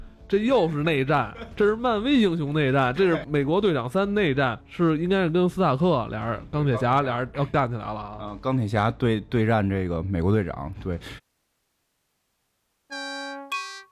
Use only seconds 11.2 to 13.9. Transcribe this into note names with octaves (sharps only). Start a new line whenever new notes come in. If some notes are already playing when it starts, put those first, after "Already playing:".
C#4 G5
G4 C#6 D#7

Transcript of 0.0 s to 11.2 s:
这又是内战，这是漫威英雄内战，这是美国队长三内战，是应该是跟斯塔克俩人、钢铁侠俩人要干起来了啊。啊，钢铁侠对对战这个美国队长，对，